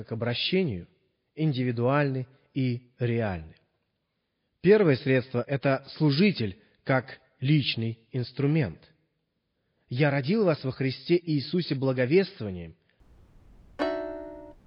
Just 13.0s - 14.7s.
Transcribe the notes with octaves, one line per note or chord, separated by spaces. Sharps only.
D4 D#4 F#4 E5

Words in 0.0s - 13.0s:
к обращению, индивидуальны и реальны. Первое средство– это служитель как личный инструмент. «Я родил вас во Христе Иисусе благовествованием»